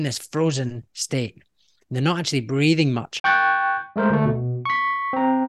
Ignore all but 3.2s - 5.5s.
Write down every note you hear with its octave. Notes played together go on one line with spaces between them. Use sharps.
G5 C#6 F#6 G6 A6
G#3 A3 A#4 C5
D2 A3
B2
C#6 B6
C4 A#5